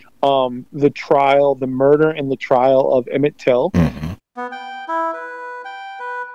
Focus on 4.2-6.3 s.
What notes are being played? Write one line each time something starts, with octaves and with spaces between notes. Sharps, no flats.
B3
G5
E4
B4
G5
B4